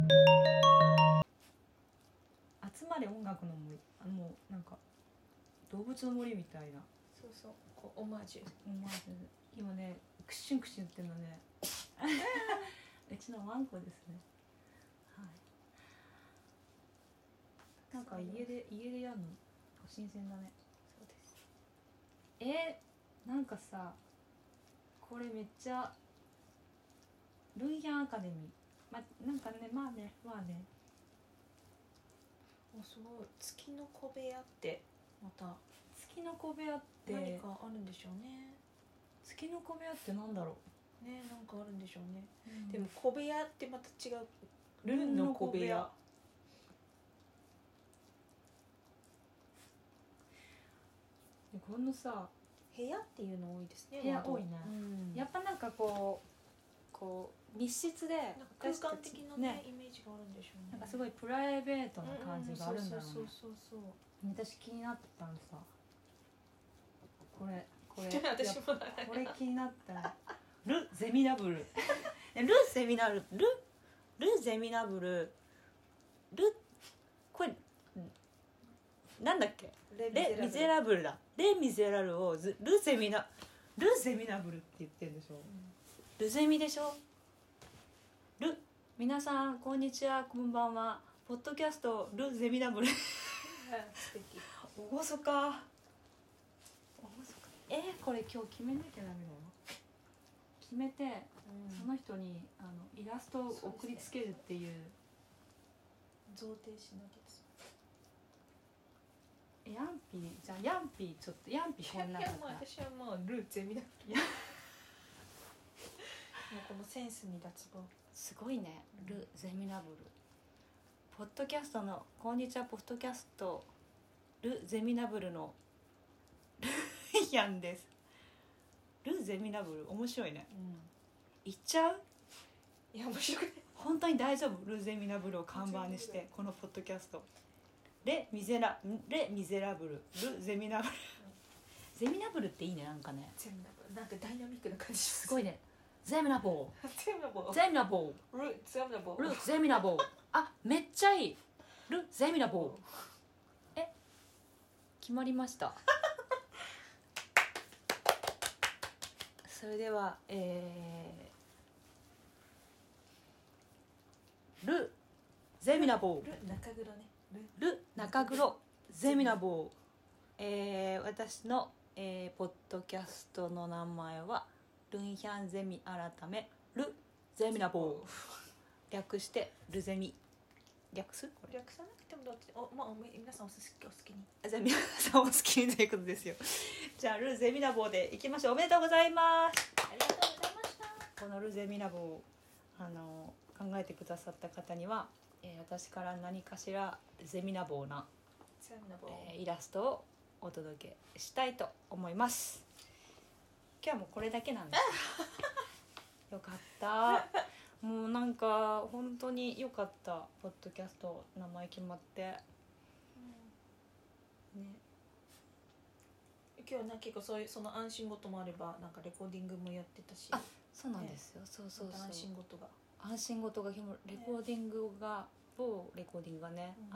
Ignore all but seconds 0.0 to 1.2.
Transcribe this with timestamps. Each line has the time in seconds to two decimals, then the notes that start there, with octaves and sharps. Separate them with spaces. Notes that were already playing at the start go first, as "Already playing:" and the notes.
Already playing: D#3
0.10 C#5
0.27 A#5
0.45 D#5
0.63 C#6
0.81 D#3 D#5
0.98 A#5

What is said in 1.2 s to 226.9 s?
集まれ音楽の森。あのもうなんか動物の森みたいな。そうそう。こうオマージュ。思わず今ねクッシュンクッシュンってんのね。うちのワンコですね。はいなんか家で家でやるの？新鮮だね。そうです。えー、なんかさこれめっちゃルンヒャンアカデミー。まなんかねまあねまあね。おすごい。月の小部屋ってまた。月の小部屋って何かあるんでしょうね。月の小部屋ってなんだろねなんかあるんでしょうね、うでも小部屋ってまた違う。ルンの小部屋このさ部屋っていうの多いですね部屋多いね。うん。やっぱなんかこうこう密室で空間的なねイメージがあるんでしょうね。なんかすごいプライベートな感じがあるんだろうね。そうそうそう私気になったのさ。これこれ。そう私もこれ気になったル・ゼミナブル。ル・ゼミナブルル・ル・ゼミナブルルこれなんだっけ？レレ・ミゼラブル。だ。レ・ミゼラルをズル・ゼミナル・ゼミナブルって言ってるんでしょ？ルゼミでしょ？ル？皆さんこんにちはこんばんは。ポッドキャストル・ゼミナブル。素敵。おごそかおごそかえー、これ今日決めなきゃダメだよ決めてその人にあのイラストを送りつけるっていう。贈呈しなきゃです。えヤンピーじゃあヤンピーちょっとヤンピーこんいなか。っもう私はもうルーゼミだもうこのセンスに脱帽。すごいね。ル・ゼミナブル。ポッドキャストの「こんにちはポッドキャストル・ゼミナブル」のルイヤンです。ル・ゼミナブル面白いね。うん。言っちゃう？いや面白くない。本当に大丈夫？ル・ゼミナブルを看板にしてこのポッドキャストレ・ミゼラレ・ミゼラブルル・ゼミナブル。ゼミナブルっていいねなんかね。全部なんかダイナミックな感じす。すごいね。ゼミナボー。ゼミナボー。ル全部もル・ゼミナボー。あめっちゃいい。ル・ゼミナボー。え決まりました。それではえー、ル・ゼミナボー。ル中黒ねルル中黒ゼミナボー、えー、私の、えー、ポッドキャストの名前はルンヒャンゼミ改めルゼミナボー。略してルゼミ。略す？これ。略さなくてもどっち？おまあ皆さんお好きお好きに。あじゃあ皆さんお好きにということですよ。じゃあルゼミナボーでいきましょう。おめでとうございます。ありがとうございました。このルゼミナボをあの考えてくださった方には、えー私から何かしらゼミナボーなえーイラストをお届けしたいと思います。今日はもうこれだけなんです。よかった。もうなんか本当によかった。ポッドキャスト名前決まって。ね。今日はな結構そういうその安心事もあればなんかレコーディングもやってたし。あそうなんですよ、そうそうそう。安心事が安心事が今レコーディングが、某レコーディングがね、うん。